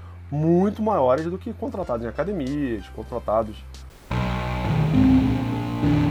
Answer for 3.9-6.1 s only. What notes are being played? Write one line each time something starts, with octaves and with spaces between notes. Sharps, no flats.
B1
A2 D#3
C2 G#2 G#3 C4
A#1
F2 A#2 D#3 D4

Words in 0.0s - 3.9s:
muito maiores do que contratados em academias, contratados